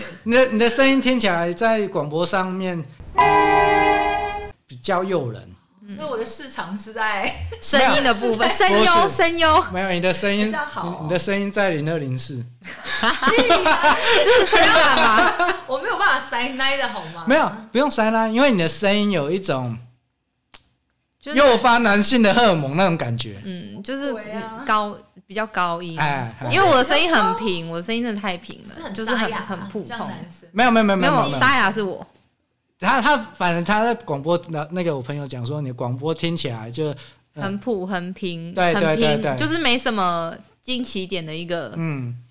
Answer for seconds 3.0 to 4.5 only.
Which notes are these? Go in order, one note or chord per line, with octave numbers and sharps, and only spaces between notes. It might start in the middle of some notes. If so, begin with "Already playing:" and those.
D#3 G4 G#4 F5 B5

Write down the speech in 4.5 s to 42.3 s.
比较诱人。所以我的市场是在声音的部分，声优声优。没有，你的声音你的声音在零二零四。这是称赞吗？我没有办法塞奶的好吗？没有，不用塞奶，因为你的声音有一种。诱发男性的荷尔蒙那种感觉，嗯，就是高比较高音，哎，因为我的声音很平，我的声音真的太平了，就是很很普通。没有没有没有没有，沙哑是我。他他反正他在广播那那个我朋友讲说，你广播听起来就很普很平，对对对对，就是没什么惊奇点的一个，嗯。